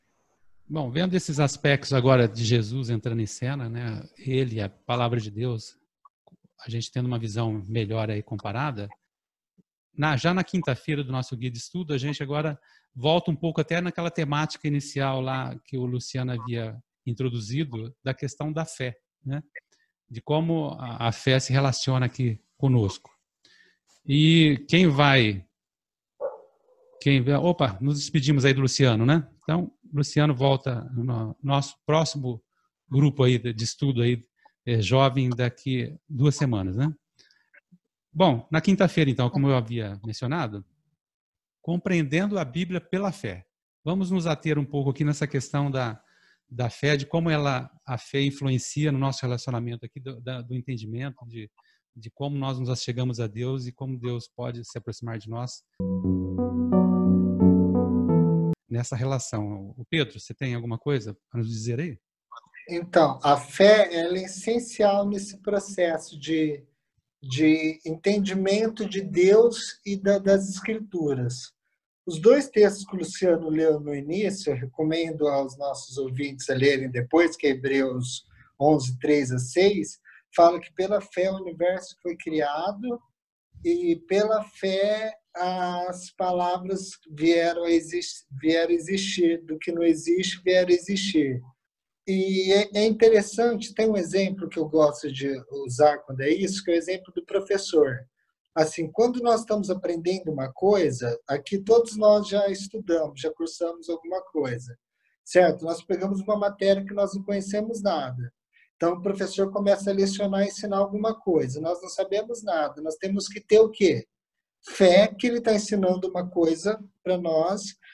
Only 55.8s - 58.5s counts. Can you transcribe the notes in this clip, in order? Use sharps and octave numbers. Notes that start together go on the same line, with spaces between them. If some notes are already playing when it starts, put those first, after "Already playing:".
Already playing: F#2 F#3 B4
F#2
B3
F#3 D5
F#2
F#2 A4
B3
E3 A4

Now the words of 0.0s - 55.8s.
Bom, vendo esses aspectos agora de Jesus entrando em cena, né, ele, a palavra de Deus, a gente tendo uma visão melhor aí comparada, na, já na quinta-feira do nosso guia de estudo, a gente agora volta um pouco até naquela temática inicial lá que o Luciano havia introduzido da questão da fé, né? de como a, a fé se relaciona aqui conosco. E quem vai. Quem, opa, nos despedimos aí do Luciano, né? Então, Luciano volta no nosso próximo grupo aí de estudo aí, é, jovem, daqui duas semanas, né? Bom, na quinta-feira, então, como eu havia mencionado, compreendendo a Bíblia pela fé. Vamos nos ater um pouco aqui nessa questão da, da fé, de como ela, a fé influencia no nosso relacionamento aqui, do, da, do entendimento de, de como nós nos chegamos a Deus e como Deus pode se aproximar de nós